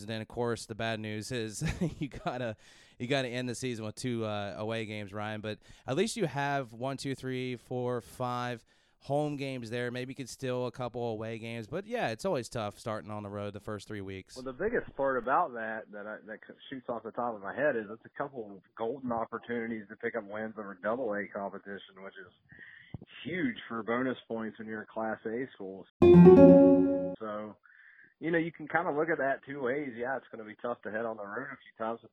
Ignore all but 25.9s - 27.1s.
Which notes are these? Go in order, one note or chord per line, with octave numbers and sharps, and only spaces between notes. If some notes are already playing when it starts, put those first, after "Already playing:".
F4
F3
F#4
C#4
C#4